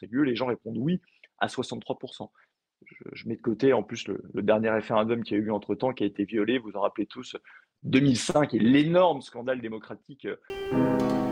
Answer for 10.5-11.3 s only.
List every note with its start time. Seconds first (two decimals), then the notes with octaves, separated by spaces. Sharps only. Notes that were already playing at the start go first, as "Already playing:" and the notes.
Already playing: G4
10.71 C3 E3 G#3
11.00 F#4
11.10 G4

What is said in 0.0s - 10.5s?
à l'UE Les gens répondent oui à 63%. Je, mets de côté en plus le, le dernier référendum qui a eu lieu entre temps, qui a été violé, vous en rappelez tous, 2005 et l'énorme scandale démocratique